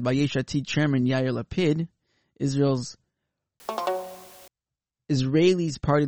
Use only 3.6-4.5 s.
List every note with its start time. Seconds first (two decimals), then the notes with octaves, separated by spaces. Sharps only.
3.69 A3
3.78 F3
3.87 F#3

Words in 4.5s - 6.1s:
Israelis party